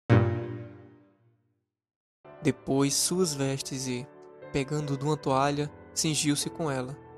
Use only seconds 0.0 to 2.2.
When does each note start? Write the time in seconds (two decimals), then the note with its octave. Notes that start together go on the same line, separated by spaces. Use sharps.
0.10 G2 A#2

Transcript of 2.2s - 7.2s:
depois suas vestes e, pegando de uma toalha, cingiu-se com ela.